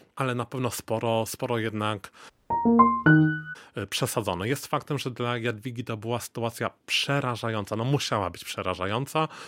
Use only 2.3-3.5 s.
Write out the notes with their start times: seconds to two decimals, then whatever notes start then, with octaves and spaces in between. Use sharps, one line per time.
2.50 A#5
2.65 A#3
2.79 C6
3.06 D#3 F#6